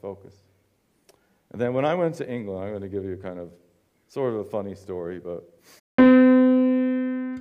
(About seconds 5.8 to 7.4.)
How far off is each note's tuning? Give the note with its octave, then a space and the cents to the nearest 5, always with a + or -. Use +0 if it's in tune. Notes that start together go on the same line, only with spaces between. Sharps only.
C4 -40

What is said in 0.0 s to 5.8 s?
focus. And then when I went to England, I'm going to give you kind of sort of a funny story, but